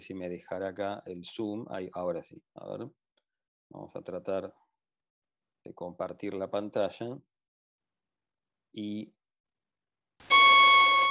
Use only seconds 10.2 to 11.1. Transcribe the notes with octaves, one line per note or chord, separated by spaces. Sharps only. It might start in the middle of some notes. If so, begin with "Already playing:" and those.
C#6